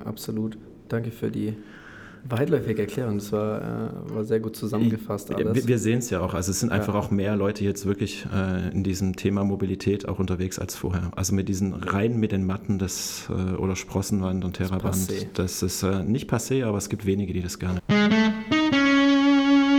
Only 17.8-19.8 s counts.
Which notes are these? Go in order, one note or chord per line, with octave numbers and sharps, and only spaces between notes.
G#3
A3
D#4
C#4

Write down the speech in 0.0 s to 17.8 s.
absolut. Danke für die weitläufige Erklärung. Das war, äh, war sehr gut zusammengefasst. Alles. Wir, wir sehen es ja auch. Also es sind einfach ja. auch mehr Leute jetzt wirklich äh, in diesem Thema Mobilität auch unterwegs als vorher. Also mit diesen Reihen mit den Matten das, äh, oder Sprossenwand und Terraband, das, das ist äh, nicht passé, aber es gibt wenige, die das gerne